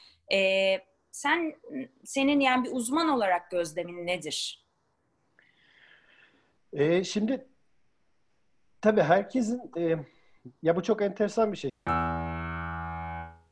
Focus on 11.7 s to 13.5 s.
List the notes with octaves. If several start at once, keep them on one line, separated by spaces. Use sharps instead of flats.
E2 E6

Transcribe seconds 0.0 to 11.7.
E, sen senin yani bir uzman olarak gözlemin nedir? E, şimdi tabii herkesin e, ya bu çok enteresan bir şey.